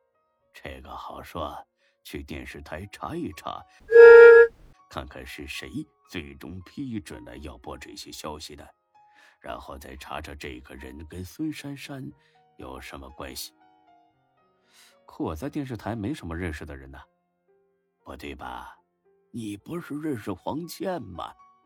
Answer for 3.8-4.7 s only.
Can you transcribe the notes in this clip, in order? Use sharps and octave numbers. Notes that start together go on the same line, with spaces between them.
A4 A#4 G#6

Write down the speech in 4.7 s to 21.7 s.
看看是谁最终批准了要播这些消息的，然后再查查这个人跟孙珊珊有什么关系。可我在电视台没什么认识的人呢，不对吧？你不是认识黄倩吗？